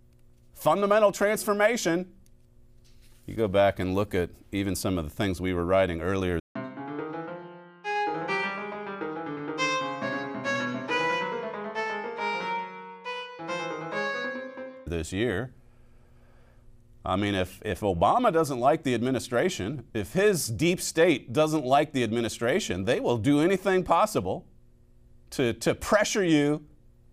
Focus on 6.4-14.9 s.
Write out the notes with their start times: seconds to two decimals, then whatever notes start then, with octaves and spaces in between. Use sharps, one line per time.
6.55 C3
6.77 C#3
6.88 D3
6.99 D#3
7.13 E3
7.27 F3
7.85 G#4
8.07 D#3
8.14 E3
8.21 F3
8.28 F#3 G4
8.43 G3
8.57 G#3
8.72 G#3
8.86 G3
9.01 D#3
9.16 E3
9.26 D3
9.37 D3
9.48 D#3
9.58 D3 C5
9.81 C#3
10.02 C3 C#5
10.12 C#3
10.24 C#3
10.34 C3
10.45 B2 C#5
10.60 B2
10.74 C3
10.89 D#3 B4
10.99 E3
11.10 F3
11.21 F#3
11.32 A#3
11.43 A3
11.53 G#3
11.64 A3
11.75 A3 A4
11.89 G#3
12.04 A#3
12.18 G#3 A#4
12.34 F3
12.40 F#3
13.05 B4
13.39 E3
13.48 F3 C5
13.59 E3
13.70 D#3
13.81 E3
13.92 G#3 C#5
14.13 B3
14.24 C4
14.35 C4
14.57 C4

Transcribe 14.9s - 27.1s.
this year. I mean, if, if Obama doesn't like the administration, if his deep state doesn't like the administration, they will do anything possible to, to pressure you